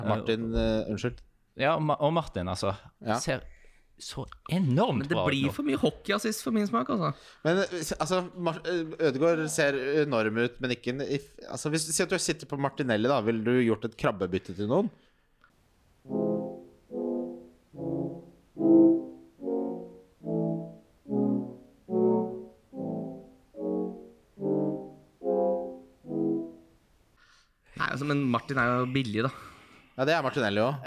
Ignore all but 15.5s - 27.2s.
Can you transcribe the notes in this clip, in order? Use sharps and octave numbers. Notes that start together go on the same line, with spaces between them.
C3 E3 G#3 C4 F4
F3 G#3 B3
F2 C#3 E3
C3 D#3 G#3 C4 E4
F3 A#3 C#4 F#4 A#4
E3 A3 D4
B2 G#3 C#4
B2 F#3 A3
A2 E3 G3 C4
F#3 A#3 D#4 G#4 C#5
D3 G3 C4 D#4 G4
G3 C4 F4 G#4
D#3 G#3 B3 E4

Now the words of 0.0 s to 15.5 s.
Martin, unnskyld. Ja, og Martin, altså. Ja. Ser så enormt Men det bra blir nå. for mye hockeyassist for min smak, altså. Men eh, altså, eh, Ødegaard ser enorm ut, men ikke if, altså, Hvis du sier at du sitter på Martinelli, da ville du gjort et krabbebytte til noen?